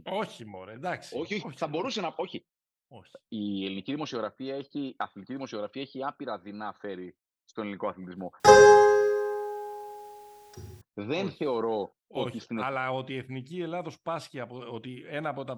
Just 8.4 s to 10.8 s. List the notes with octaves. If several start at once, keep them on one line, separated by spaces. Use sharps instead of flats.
G#4 C5